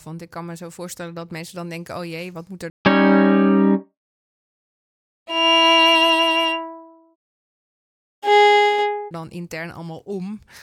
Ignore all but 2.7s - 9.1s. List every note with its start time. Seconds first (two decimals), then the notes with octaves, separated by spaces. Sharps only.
2.86 G3 C#4 D#4 C#5
5.32 E4 F7
8.25 G#4